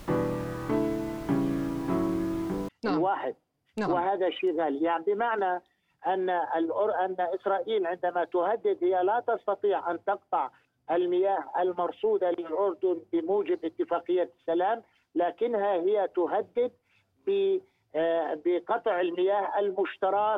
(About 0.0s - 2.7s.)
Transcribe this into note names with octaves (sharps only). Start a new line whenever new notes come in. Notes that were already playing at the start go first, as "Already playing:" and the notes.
E2 B2 G3 B3 D4
D3 A3 E4
C#3 E3 G3 C#4
A2 F#3 C#4 E4
D3 G3 B3 E4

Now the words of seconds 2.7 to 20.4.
نعم. الواحد نعم. وهذا شيء غالي يعني بمعنى أن أن إسرائيل عندما تهدد هي لا تستطيع أن تقطع المياه المرصودة للأردن بموجب اتفاقية السلام لكنها هي تهدد آه، بقطع المياه المشتراه